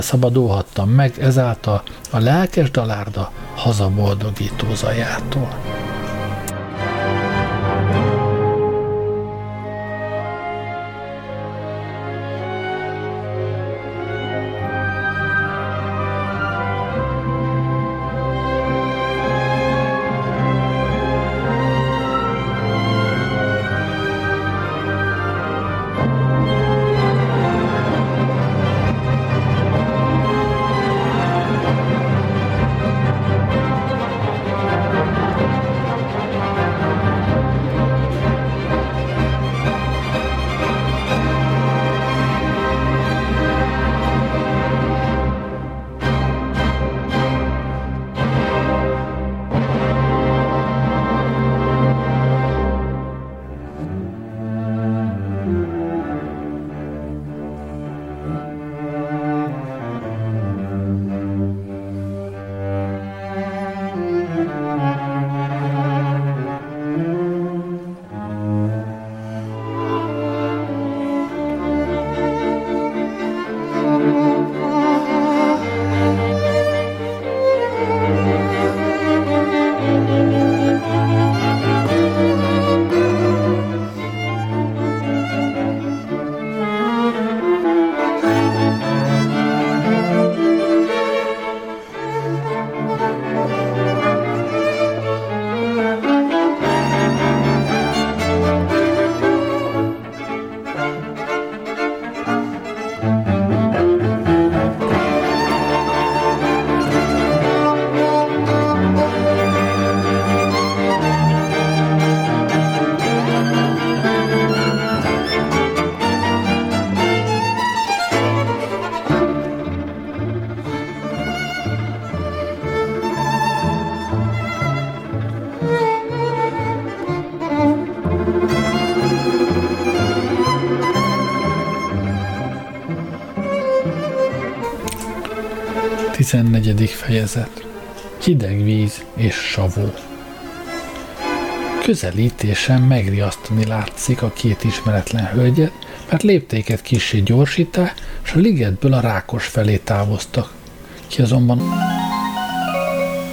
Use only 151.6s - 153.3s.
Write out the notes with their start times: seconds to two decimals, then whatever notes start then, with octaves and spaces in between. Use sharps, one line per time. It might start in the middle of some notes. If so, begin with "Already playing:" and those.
Already playing: F3 G#3 C4 C6
151.72 F5
151.81 F#5
151.90 G#5
151.99 A#5
152.12 C6
152.24 A#5
152.37 F#5
152.49 F#5
152.62 F5
152.68 D#5
152.74 C#5
152.87 C#5
152.99 C#5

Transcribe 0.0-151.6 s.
szabadulhattam meg ezáltal a lelkes dalárda hazaboldogító zajától. 14. fejezet Hideg víz és savó Közelítésen megriasztani látszik a két ismeretlen hölgyet, mert lépteiket kissé gyorsítá, és a ligetből a rákos felé távoztak. Ki azonban